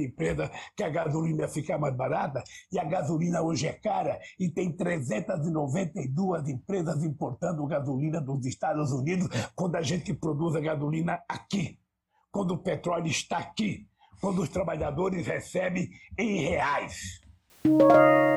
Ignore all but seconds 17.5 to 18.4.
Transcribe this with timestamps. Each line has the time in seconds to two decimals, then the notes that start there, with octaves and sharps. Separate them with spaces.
17.65 C#3 D#4
17.80 C#5
17.90 F5
17.94 C#3 D#5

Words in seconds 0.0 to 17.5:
empresa, que a gasolina ia ficar mais barata, e a gasolina hoje é cara, e tem 392 empresas importando gasolina dos Estados Unidos, quando a gente produz a gasolina aqui, quando o petróleo está aqui, quando os trabalhadores recebem em reais